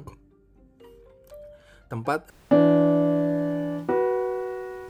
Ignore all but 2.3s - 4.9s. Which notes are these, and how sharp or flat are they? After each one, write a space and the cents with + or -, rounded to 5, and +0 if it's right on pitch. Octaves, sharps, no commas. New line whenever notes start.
E3 +10 D4 -15
F#4 +15 B4 -20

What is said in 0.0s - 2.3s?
uh, tempat